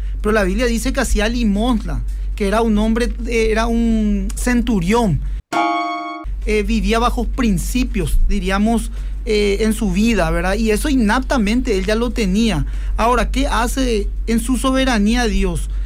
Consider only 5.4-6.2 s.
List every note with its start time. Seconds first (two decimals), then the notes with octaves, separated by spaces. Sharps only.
5.53 D#4 E4 F5 G#5 C#6